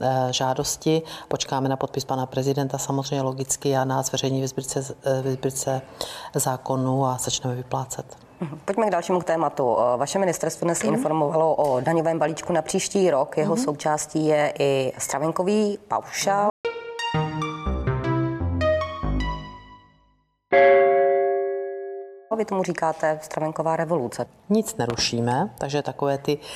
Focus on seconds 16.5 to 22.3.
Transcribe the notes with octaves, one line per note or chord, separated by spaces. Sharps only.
A#4
A#5
D#3
D6
C2
C3
E4
F2
D#5
C#6
G#1
B5
G4 C#5 F5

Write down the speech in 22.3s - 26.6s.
Mm. Vy tomu říkáte stravenková revoluce. Nic nerušíme, takže takové ty